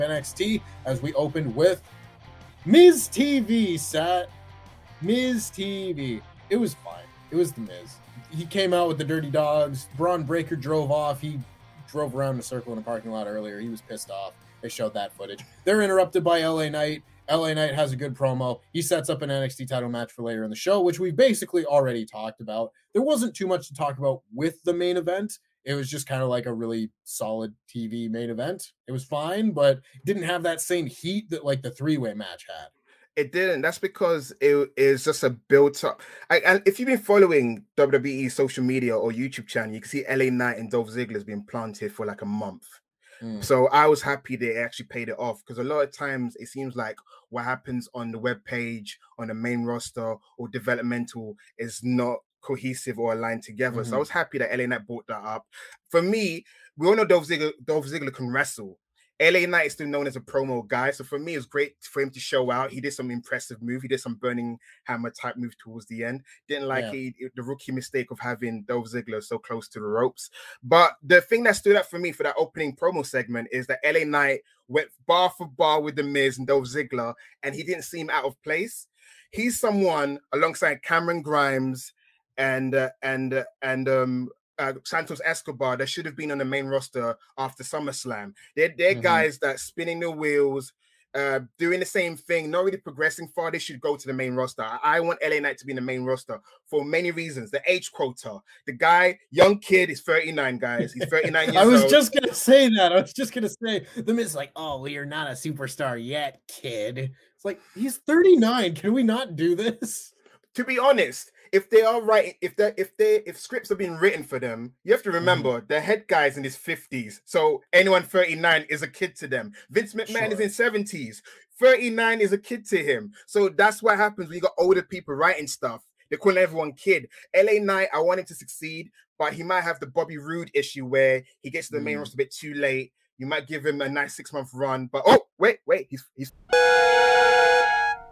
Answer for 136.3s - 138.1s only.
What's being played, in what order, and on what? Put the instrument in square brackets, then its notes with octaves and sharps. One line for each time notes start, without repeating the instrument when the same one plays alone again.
[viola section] A#4 F5 F#5 [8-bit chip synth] B4 [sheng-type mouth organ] G#5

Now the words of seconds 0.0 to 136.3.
NXT as we open with Miz TV, Sat. Miz TV. It was fine. It was the Miz. He came out with the Dirty Dawgs. Bron Breakker drove off. He drove around in a circle in a parking lot earlier. He was pissed off. They showed that footage. They're interrupted by LA Knight. LA Knight has a good promo. He sets up an NXT title match for later in the show, which we basically already talked about. There wasn't too much to talk about with the main event. It was just kind of like a really solid TV main event. It was fine, but didn't have that same heat that like the three way match had. It didn't. That's because it is just a built up. I, and if you've been following WWE social media or YouTube channel, you can see LA Knight and Dolph Ziggler has been planted for like a month. Mm. So I was happy they actually paid it off because a lot of times it seems like what happens on the web page, on the main roster, or developmental is not cohesive or aligned together. Mm-hmm. So I mm-hmm. was happy that LA Knight brought that up. For me, we all know Dolph Ziggler, Dolph Ziggler can wrestle. LA Knight is still known as a promo guy. So for me, it was great for him to show out. He did some impressive move. He did some burning hammer type move towards the end. Didn't like yeah. he, the rookie mistake of having Dolph Ziggler so close to the ropes. But the thing that stood out for me for that opening promo segment is that LA Knight went bar for bar with the Miz and Dolph Ziggler, and he didn't seem out of place. He's someone alongside Cameron Grimes and uh, and uh, and um uh, Santos Escobar that should have been on the main roster after SummerSlam. They're they're mm-hmm. guys that spinning the wheels, uh, doing the same thing, not really progressing far. They should go to the main roster. I, I want LA Knight to be in the main roster for many reasons. The age quota, the guy, young kid, is 39, guys. He's 39 years I was old. just gonna say that. I was just gonna say the Miz like, oh, well, you're not a superstar yet, kid. It's like he's 39. Can we not do this? To be honest, if they are writing, if they if they if scripts are being written for them, you have to mm-hmm. remember mm. the head guy's in his fifties. So anyone thirty nine is a kid to them. Vince McMahon sure. is in seventies. 39 is a kid to him. So that's what happens when you got older people writing stuff. They're calling everyone kid. LA Knight, I want him to succeed, but he might have the Bobby Roode issue where he gets to the main mm. roster a bit too late. You might give him a nice six month run, but oh wait, wait, he's he's